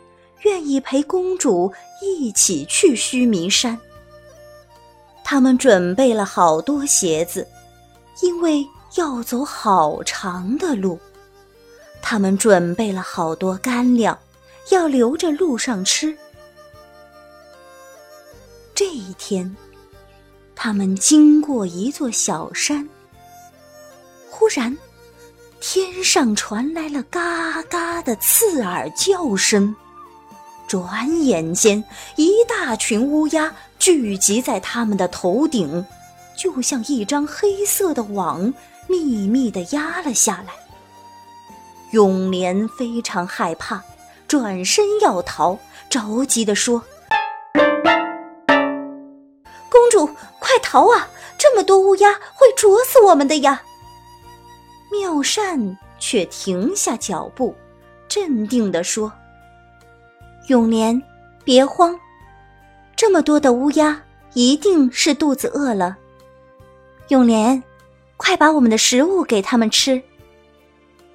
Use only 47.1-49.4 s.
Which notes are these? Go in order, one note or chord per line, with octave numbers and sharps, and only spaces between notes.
G#5 A5
D4 D#4 C5 D5
E4 E5 F5 A5 A#5
C#4 D5 E5 A5 A#5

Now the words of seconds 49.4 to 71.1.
：“公主，快逃啊！这么多乌鸦会啄死我们的呀！”妙善却停下脚步，镇定地说：“永莲，别慌。”这么多的乌鸦，一定是肚子饿了。永莲，快把我们的食物给他们吃。